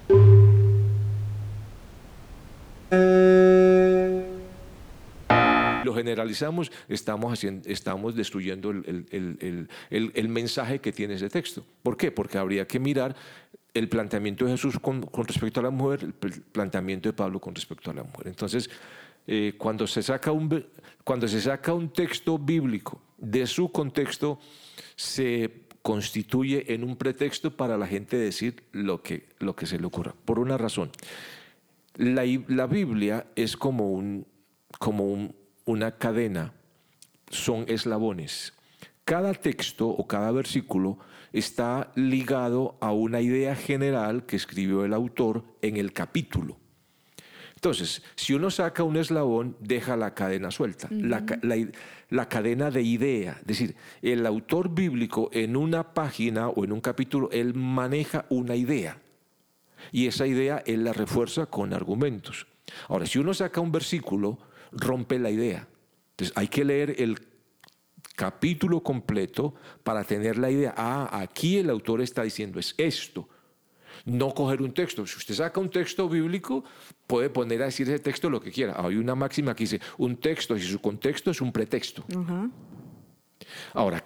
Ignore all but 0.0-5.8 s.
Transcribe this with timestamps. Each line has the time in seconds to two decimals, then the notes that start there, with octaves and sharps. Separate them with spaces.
0.10 G#2 G4
2.92 F#3
5.30 A#1